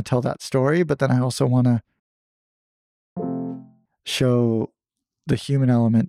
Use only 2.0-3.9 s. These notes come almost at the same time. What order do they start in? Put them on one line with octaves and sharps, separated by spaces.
F3 A3 C3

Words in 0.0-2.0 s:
to tell that story, but then I also want to